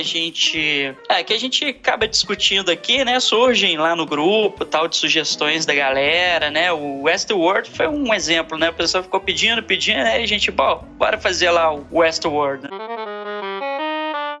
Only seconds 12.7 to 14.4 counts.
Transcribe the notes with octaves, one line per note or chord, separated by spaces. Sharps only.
G3
A3
A#3
A3
G#3
G#3
G3
C#4
D#4
D4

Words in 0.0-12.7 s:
gente gente. É, que a gente acaba discutindo aqui, né? Surgem lá no grupo, tal, de sugestões da galera, né? O Westworld foi um exemplo, né? O pessoal ficou pedindo, pedindo, né? E a gente, bom, bora fazer lá o Westworld,